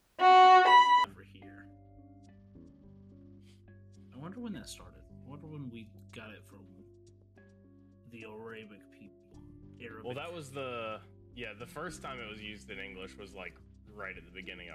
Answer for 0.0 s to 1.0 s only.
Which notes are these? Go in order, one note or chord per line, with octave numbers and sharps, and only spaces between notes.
F#4
B5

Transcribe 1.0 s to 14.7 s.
over here. I wonder when that started. I wonder when we got it from the Arabic people. Arabic. Well, that was the yeah. The first time it was used in English was like right at the beginning of